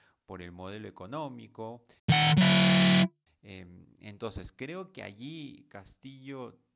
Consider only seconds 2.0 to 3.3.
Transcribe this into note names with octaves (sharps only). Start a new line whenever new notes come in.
D#3 F#5
F#3 E4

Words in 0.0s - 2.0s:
por el modelo económico.